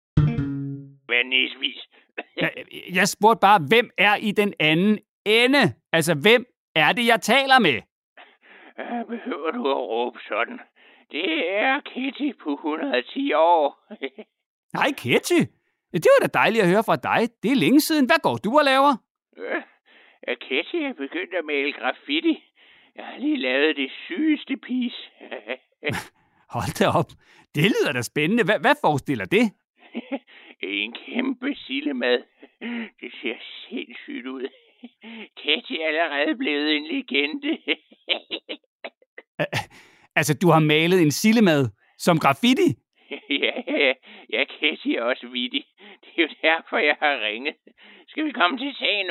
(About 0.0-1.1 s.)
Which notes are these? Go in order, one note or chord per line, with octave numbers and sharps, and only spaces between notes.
D3
A#3
C#3